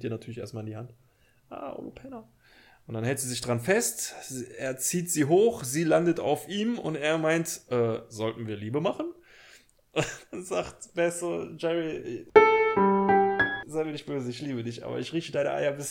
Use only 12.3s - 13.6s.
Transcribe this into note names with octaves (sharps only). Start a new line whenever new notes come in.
A4
G3
G4
G#6